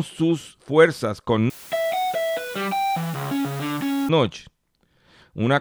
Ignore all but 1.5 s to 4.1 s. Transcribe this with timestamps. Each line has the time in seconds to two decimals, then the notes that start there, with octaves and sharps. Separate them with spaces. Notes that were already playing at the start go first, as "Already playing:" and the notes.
1.73 E5
1.93 F#5
2.15 E5
2.37 B4
2.56 G3
2.72 G5
2.96 E3
3.15 C#2
3.31 C#4
3.45 C#3
3.59 D3
3.82 C#4